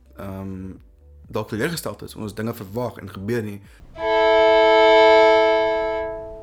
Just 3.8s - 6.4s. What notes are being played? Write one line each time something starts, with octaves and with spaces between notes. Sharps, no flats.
E4 A4